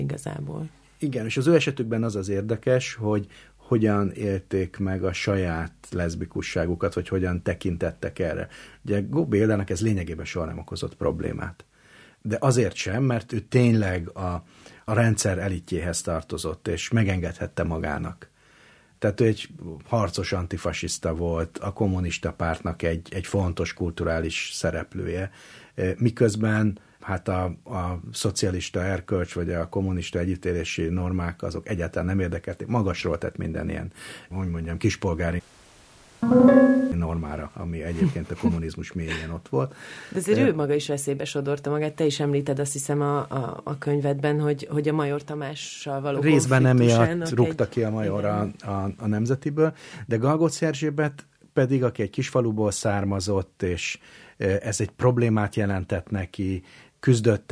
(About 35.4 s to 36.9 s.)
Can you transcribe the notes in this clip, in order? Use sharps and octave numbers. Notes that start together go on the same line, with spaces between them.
A#3
B3
C4
C#5